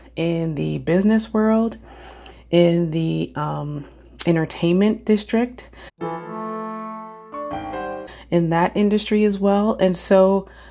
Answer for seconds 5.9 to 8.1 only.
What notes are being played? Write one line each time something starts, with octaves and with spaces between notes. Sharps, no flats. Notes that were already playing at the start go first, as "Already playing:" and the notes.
E3 F3 A4
A3
D4 C#6
G#1 G5
G3 C5 F#5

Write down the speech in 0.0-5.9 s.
in the business world, in the um, entertainment district,